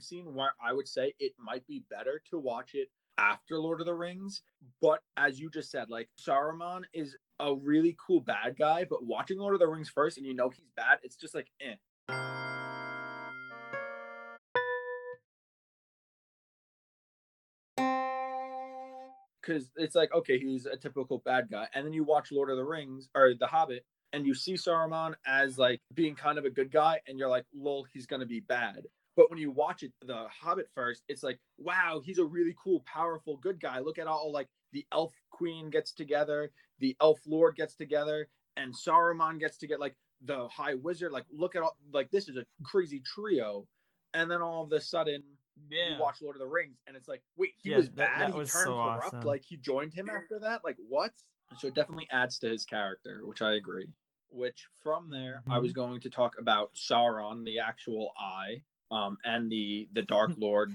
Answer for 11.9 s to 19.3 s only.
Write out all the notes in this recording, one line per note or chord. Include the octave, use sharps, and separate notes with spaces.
C3 A#3 D#4 E4 F6 C7
A#3 D5
C#5
B4 A6
C4